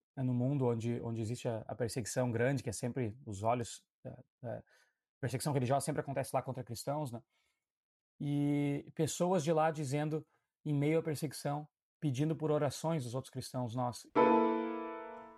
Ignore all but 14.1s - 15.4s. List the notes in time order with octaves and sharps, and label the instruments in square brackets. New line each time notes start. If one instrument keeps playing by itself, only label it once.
[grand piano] A#3 E4 A4 B4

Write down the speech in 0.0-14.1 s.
né, no mundo onde, onde existe a, a, perseguição grande, que é sempre os olhos. Uh, uh, perseguição religiosa sempre acontece lá contra cristãos, né? E pessoas de lá dizendo, em meio à perseguição, pedindo por orações dos outros cristãos nossos.